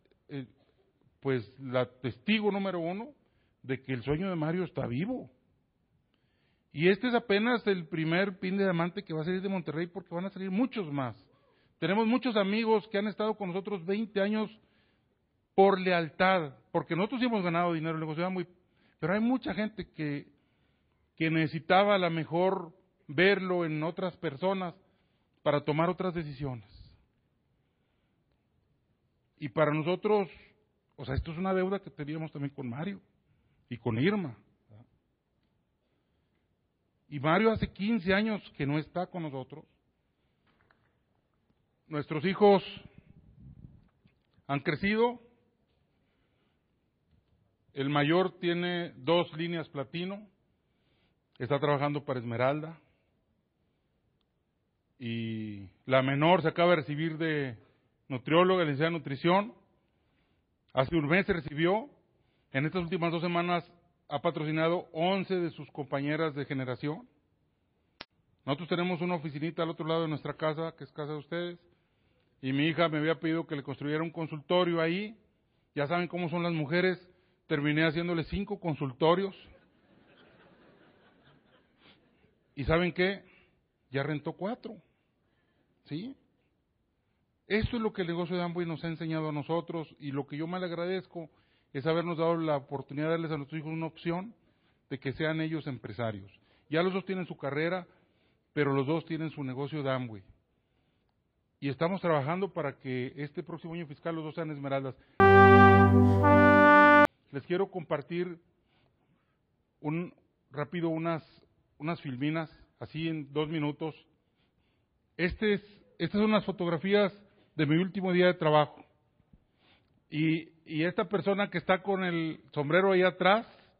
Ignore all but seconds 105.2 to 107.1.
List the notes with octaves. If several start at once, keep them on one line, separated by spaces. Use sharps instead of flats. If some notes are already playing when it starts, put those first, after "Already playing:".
Already playing: G2 G3 B3 G4
D4